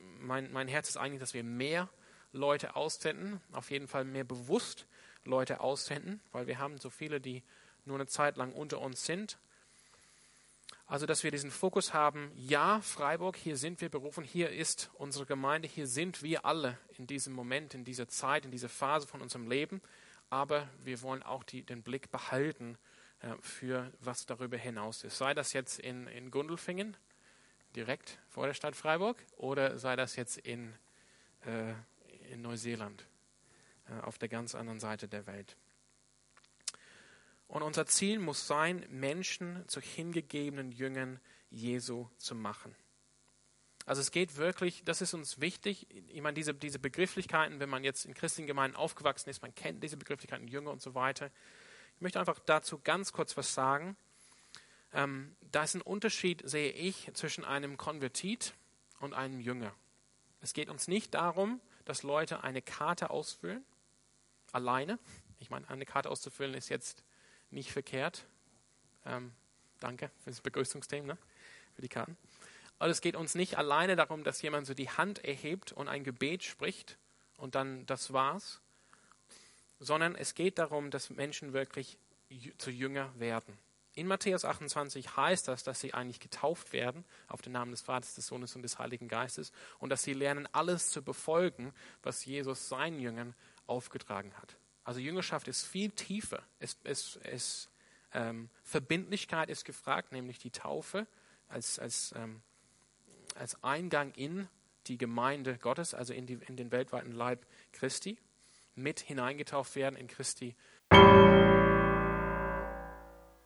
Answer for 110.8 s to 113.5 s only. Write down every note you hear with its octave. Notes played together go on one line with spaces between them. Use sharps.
A1 G3 B5 C#7 G7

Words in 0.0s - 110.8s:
mein, mein Herz ist eigentlich, dass wir mehr Leute aussenden, auf jeden Fall mehr bewusst Leute aussenden, weil wir haben so viele, die nur eine Zeit lang unter uns sind also, dass wir diesen Fokus haben, ja, Freiburg, hier sind wir berufen, hier ist unsere Gemeinde, hier sind wir alle in diesem Moment, in dieser Zeit, in dieser Phase von unserem Leben. Aber wir wollen auch die, den Blick behalten äh, für was darüber hinaus ist. Sei das jetzt in, in Gundelfingen, direkt vor der Stadt Freiburg, oder sei das jetzt in, äh, in Neuseeland, äh, auf der ganz anderen Seite der Welt. Und unser Ziel muss sein, Menschen zu hingegebenen Jüngern Jesu zu machen. Also es geht wirklich, das ist uns wichtig. Ich meine, diese, diese Begrifflichkeiten, wenn man jetzt in christlichen Gemeinden aufgewachsen ist, man kennt diese Begrifflichkeiten, Jünger und so weiter. Ich möchte einfach dazu ganz kurz was sagen. Ähm, da ist ein Unterschied, sehe ich, zwischen einem Konvertit und einem Jünger. Es geht uns nicht darum, dass Leute eine Karte ausfüllen, alleine. Ich meine, eine Karte auszufüllen ist jetzt nicht verkehrt. Ähm, danke für das Begrüßungsthema, ne? für die Karten. Aber es geht uns nicht alleine darum, dass jemand so die Hand erhebt und ein Gebet spricht und dann das war's, sondern es geht darum, dass Menschen wirklich zu Jünger werden. In Matthäus 28 heißt das, dass sie eigentlich getauft werden auf den Namen des Vaters, des Sohnes und des Heiligen Geistes und dass sie lernen, alles zu befolgen, was Jesus seinen Jüngern aufgetragen hat. Also Jüngerschaft ist viel tiefer. Es, es, es, ähm, Verbindlichkeit ist gefragt, nämlich die Taufe als, als, ähm, als Eingang in die Gemeinde Gottes, also in, die, in den weltweiten Leib Christi, mit hineingetauft werden in Christi